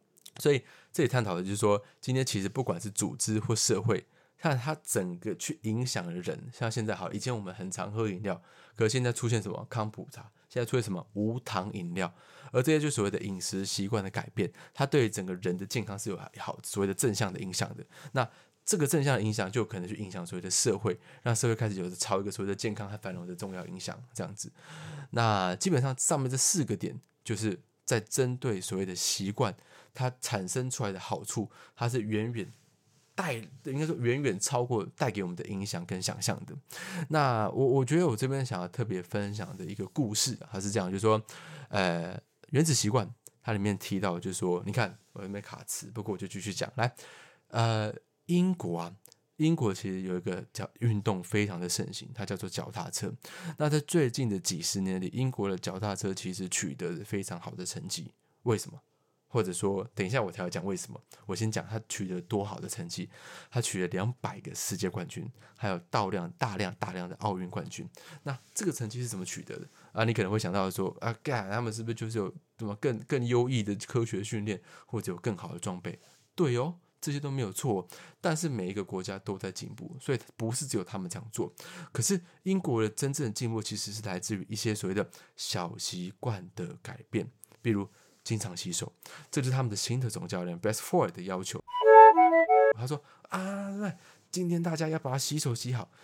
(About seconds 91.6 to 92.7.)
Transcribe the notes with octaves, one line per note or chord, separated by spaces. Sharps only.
B5
A4 C#5
A5
E4 F#5
E5
A4 C#5 F#5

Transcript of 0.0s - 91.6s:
所以这里探讨的就是说，今天其实不管是组织或社会，看它整个去影响的人，像现在好，以前我们很常喝饮料，可是现在出现什么康普茶，现在出现什么无糖饮料，而这些就所谓的饮食习惯的改变，它对整个人的健康是有好所谓的正向的影响的。那这个正向的影响，就可能去影响所谓的社会，让社会开始有着朝一个所谓的健康和繁荣的重要影响，这样子。那基本上上面这四个点，就是在针对所谓的习惯。它产生出来的好处，它是远远带，应该说远远超过带给我们的影响跟想象的。那我我觉得我这边想要特别分享的一个故事，它是这样，就是说，呃，原子习惯，它里面提到就是说，你看我有没有卡词？不过我就继续讲来。呃，英国啊，英国其实有一个叫运动非常的盛行，它叫做脚踏车。那在最近的几十年里，英国的脚踏车其实取得非常好的成绩。为什么？或者说，等一下我才要讲为什么。我先讲他取得多好的成绩，他取了两百个世界冠军，还有大量大量大量的奥运冠军。那这个成绩是怎么取得的啊？你可能会想到说啊，干他们是不是就是有什么更更优异的科学训练，或者有更好的装备？对哦，这些都没有错。但是每一个国家都在进步，所以不是只有他们这样做。可是英国的真正的进步，其实是来自于一些所谓的小习惯的改变，比如。经常洗手，这就是他们的新的总教练 Best Four 的要求。